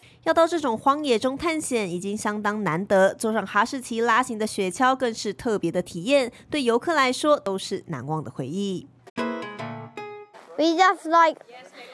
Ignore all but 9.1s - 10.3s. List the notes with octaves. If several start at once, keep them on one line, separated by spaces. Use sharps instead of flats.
A#3 E4 G#4 B4 C5
G#3
A#2 D3 A3
G#4